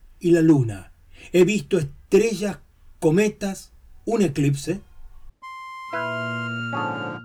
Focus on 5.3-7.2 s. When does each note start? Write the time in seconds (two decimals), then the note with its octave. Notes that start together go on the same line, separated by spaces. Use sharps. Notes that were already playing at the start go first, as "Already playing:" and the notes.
5.43 C6
5.93 A#2 E4 B4 F6
6.73 G#2 D3 F3 C#4 G#4 A4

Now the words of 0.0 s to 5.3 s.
y la luna. He visto estrellas, cometas, un eclipse.